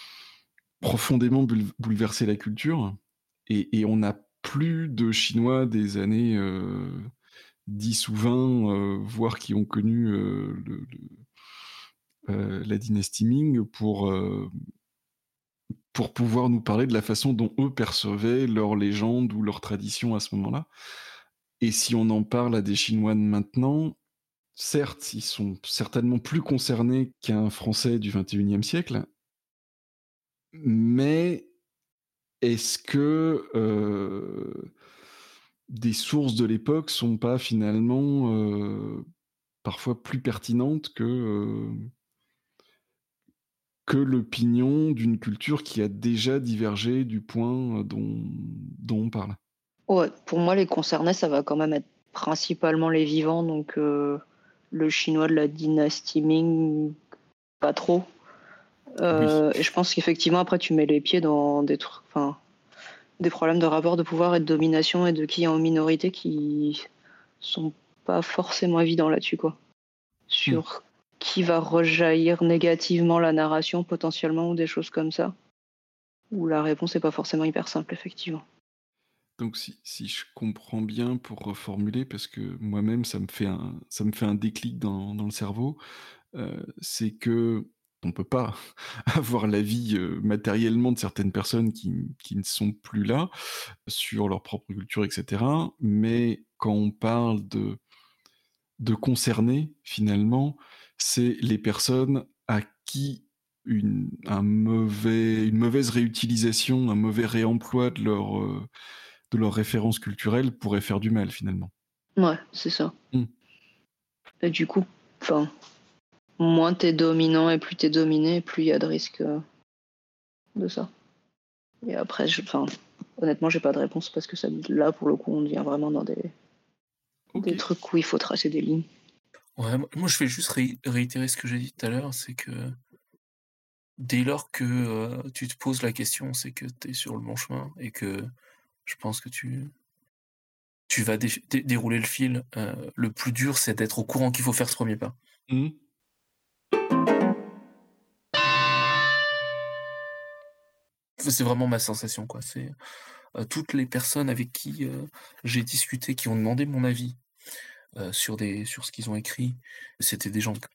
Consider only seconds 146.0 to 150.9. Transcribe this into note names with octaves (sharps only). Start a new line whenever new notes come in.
G4 A4
A2 E3 C4
A3 C#4 D#4 G#4 A#4 E5
F#3 G#3 B3
D5 C6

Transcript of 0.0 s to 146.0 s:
profondément bouleversé la culture. Et, on n'a plus de Chinois des années euh, 10 ou 20, euh, voire qui ont connu euh, le, la dynastie Ming pour pour pouvoir nous parler de la façon dont eux percevaient leur légende ou leur tradition à ce moment-là. Et si on en parle à des Chinois maintenant, certes, ils sont certainement plus concernés qu'un Français du 21e siècle, mais est-ce que euh, des sources de l'époque sont pas finalement euh, parfois plus pertinentes que euh, que l'opinion d'une culture qui a déjà divergé du point dont, dont on parle? Ouais, pour moi, les concernés, ça va quand même être principalement les vivants, donc euh, le chinois de la dynastie Ming, pas trop. Euh, et je pense qu'effectivement, après, tu mets les pieds dans des trucs, enfin, des problèmes de rapport de pouvoir et de domination et de qui est en minorité qui sont pas forcément évidents là-dessus, quoi. Sur qui va rejaillir négativement la narration potentiellement ou des choses comme ça Ou la réponse n'est pas forcément hyper simple, effectivement. Donc si, si, je comprends bien pour reformuler, parce que moi-même ça me fait un ça me fait un déclic dans, dans le cerveau, euh, c'est que on peut pas avoir l'avis euh, matériellement de certaines personnes qui, qui ne sont plus là sur leur propre culture, etc. Mais quand on parle de de concerner finalement, c'est les personnes à qui une, un mauvais, une mauvaise réutilisation, un mauvais réemploi de leur, euh, de leurs références culturelles pourrait faire du mal finalement. Ouais, c'est ça. Mm. Et du coup, enfin, moins t'es dominant et plus t'es dominé, plus il y a de risques euh, de ça. Et après, je, enfin, honnêtement, j'ai pas de réponse parce que ça, là, pour le coup, on devient vraiment dans des, des trucs où il faut tracer des lignes. Ouais, moi- moi je vais juste ré- réitérer ce que j'ai dit tout à l'heure, c'est que dès lors que euh, tu te poses la question, c'est que tu es sur le bon chemin et que je pense que tu tu vas dé- dé- dérouler le fil. Euh, le plus dur, c'est d'être au courant qu'il faut faire ce premier pas. Mhm.